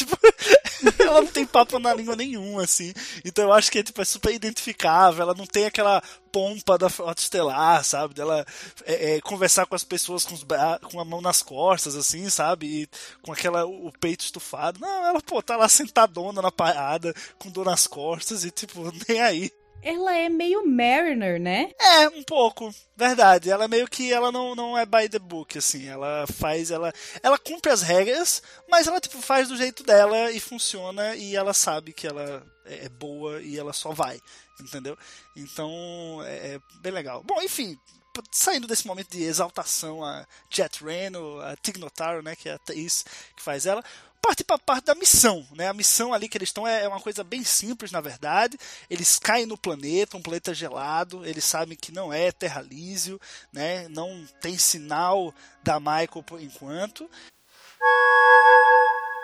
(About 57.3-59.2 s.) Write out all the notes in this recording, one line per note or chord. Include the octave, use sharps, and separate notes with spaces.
B4 A5 C#6 G#6